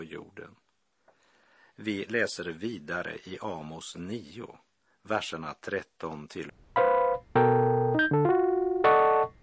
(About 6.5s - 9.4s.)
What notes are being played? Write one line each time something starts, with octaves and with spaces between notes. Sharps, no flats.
B4 C5 F5 B5
B2 A4 A#4 G5
D#4 G6
D3 A4
F4 F#4
A4 D5 D#5 F#5 A5 C#6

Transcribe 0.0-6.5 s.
jorden. Vi läser vidare i Amos 9, verserna 13 till